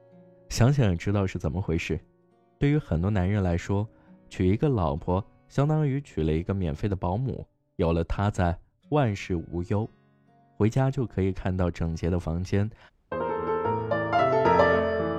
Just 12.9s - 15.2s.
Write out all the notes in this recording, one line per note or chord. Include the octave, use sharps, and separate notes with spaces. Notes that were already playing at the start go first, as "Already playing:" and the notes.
E2 C5
A#4
A4
E2
A4
A2 A#4
E3 D5
F5
C3 E5
A4
F2 A#4
D5
A3
E3